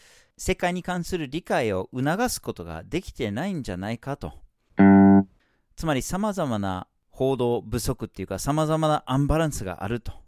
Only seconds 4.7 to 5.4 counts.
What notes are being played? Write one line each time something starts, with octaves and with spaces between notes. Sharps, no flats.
G2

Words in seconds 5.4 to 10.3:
つまり様々な報道不足っていうか様々なアンバランスがあると。